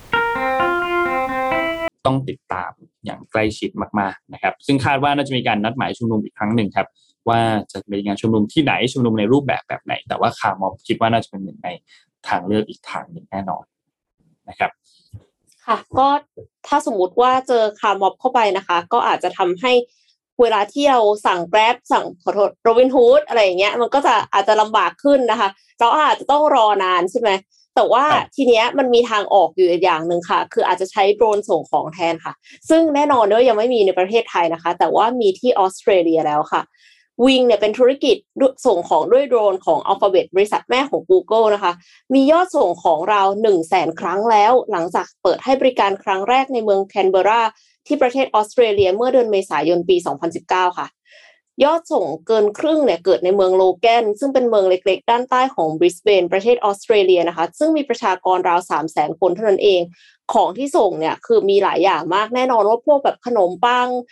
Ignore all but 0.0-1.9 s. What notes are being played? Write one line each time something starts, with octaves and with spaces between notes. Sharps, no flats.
A#4
C4
F4
F4
C4
C4
E4